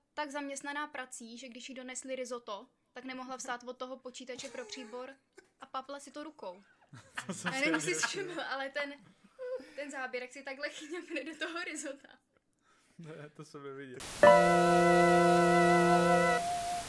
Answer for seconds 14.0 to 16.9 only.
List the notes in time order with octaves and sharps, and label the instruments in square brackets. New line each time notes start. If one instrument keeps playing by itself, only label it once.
[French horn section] F3 [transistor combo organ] B4 E5 [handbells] D5 B5 [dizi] F5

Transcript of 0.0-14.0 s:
tak zaměstnaná prací, že když jí donesli risotto, tak nemohla vstát od toho počítače pro příbor a papla si to rukou. To já nevím, si jestli jsi všiml, ale ten, ten záběr, jak si takhle chyňapne do toho risota. Ne, to jsem To je neviděl.